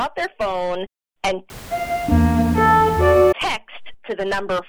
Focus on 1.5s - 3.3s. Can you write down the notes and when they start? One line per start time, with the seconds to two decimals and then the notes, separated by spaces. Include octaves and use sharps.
1.71 F5
2.08 E2 A#3 D4
2.56 A4
3.00 F#4 D5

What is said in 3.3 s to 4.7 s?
text to the number